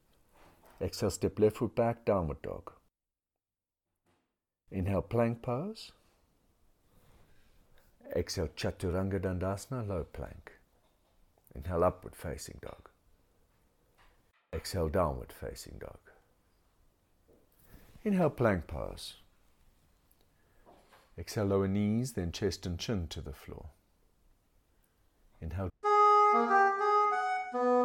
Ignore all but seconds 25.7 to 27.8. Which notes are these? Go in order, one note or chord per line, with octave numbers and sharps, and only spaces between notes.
G#4
A#3
G4
G#4
F#5
B3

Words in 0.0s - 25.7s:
Exhale, step left foot back, downward dog. Inhale, plank pose. Exhale, Chaturanga Dandasana, low plank. Inhale, upward facing dog. Exhale, downward facing dog. Inhale, plank pose. Exhale, lower knees, then chest and chin to the floor. Inhale